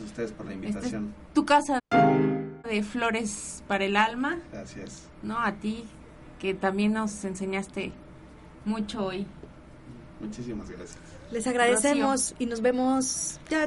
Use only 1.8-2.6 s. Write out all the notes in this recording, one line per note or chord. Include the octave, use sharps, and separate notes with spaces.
C#2 C3 D#3 G#3 F5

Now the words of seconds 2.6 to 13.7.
de flores para el alma, Gracias. ¿no? A ti, que también nos enseñaste mucho hoy. Muchísimas gracias. Les agradecemos y nos vemos. Ya